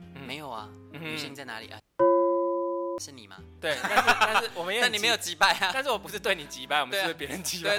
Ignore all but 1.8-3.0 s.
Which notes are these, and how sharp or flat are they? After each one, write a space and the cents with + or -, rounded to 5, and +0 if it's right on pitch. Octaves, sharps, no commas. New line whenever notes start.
F4 -15 C#5 -25 B5 +20